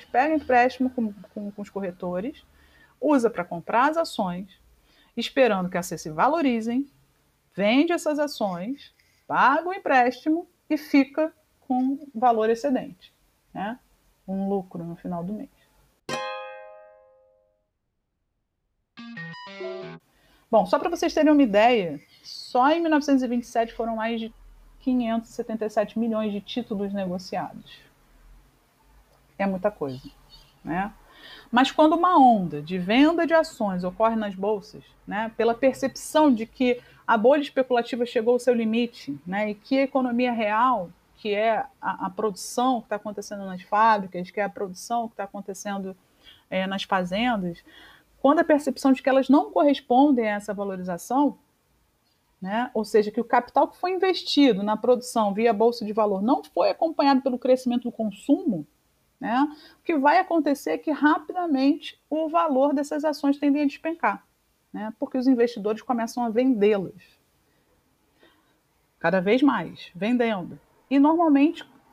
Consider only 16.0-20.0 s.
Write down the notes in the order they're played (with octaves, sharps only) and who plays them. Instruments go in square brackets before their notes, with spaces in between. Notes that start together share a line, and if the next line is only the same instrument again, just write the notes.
[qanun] C5 D#5 G#5
[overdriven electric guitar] A#3
[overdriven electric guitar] E3 [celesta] A#6
[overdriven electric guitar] B5
G3
[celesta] F#4 E5
[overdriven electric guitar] E2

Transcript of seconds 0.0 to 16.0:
Pega empréstimo com, com, com os corretores, usa para comprar as ações, esperando que essas se valorizem vende essas ações, paga o empréstimo e fica com valor excedente, né? um lucro no final do mês.